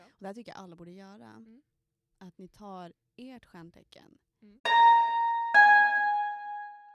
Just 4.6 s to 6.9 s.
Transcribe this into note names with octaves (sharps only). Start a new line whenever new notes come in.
A#5
G#5